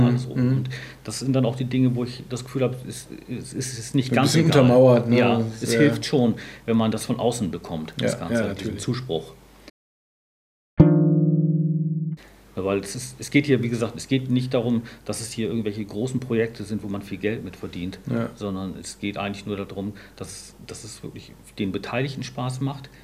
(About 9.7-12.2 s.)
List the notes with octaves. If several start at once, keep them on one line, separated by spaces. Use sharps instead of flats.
D#3 F3 D4